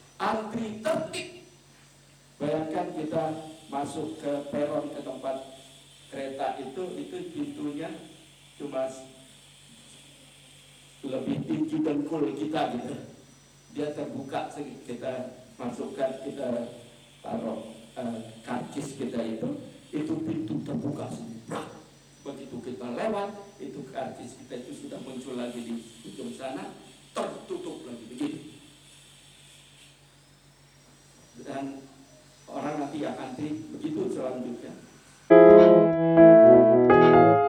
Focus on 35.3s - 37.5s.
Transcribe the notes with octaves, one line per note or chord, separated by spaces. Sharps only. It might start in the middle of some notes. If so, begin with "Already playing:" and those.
Already playing: F3 E4 G#4
G#3
E3
E3
A3 E4
B2
E4
B2
E3 G#4
A2 F5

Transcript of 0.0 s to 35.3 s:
Antri tertib. Bayangkan kita masuk ke peron ke tempat kereta itu, itu pintunya cuma lebih tinggi dengkul kita gitu. Dia terbuka kita masukkan kita taruh uh, karcis kita itu, itu pintu terbuka semua. Begitu kita lewat, itu karcis kita itu sudah muncul lagi di ujung sana, tertutup lagi begitu. Dan orang nanti akan antri begitu selanjutnya.